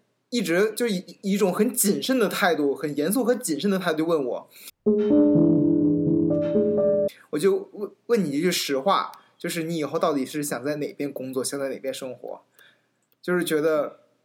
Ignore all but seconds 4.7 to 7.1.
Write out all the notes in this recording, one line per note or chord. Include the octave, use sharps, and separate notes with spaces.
G#3
D4
E3
E3
D4
E3
D5
G#3
D5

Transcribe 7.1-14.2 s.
我就问问你一句实话，就是你以后到底是想在哪边工作，想在哪边生活？就是觉得